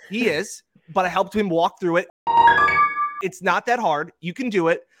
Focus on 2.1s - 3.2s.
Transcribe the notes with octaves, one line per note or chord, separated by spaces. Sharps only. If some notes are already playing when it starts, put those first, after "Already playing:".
A#5
A#5
G#6
D6
C#7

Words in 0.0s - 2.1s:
He is, but I helped him walk through it.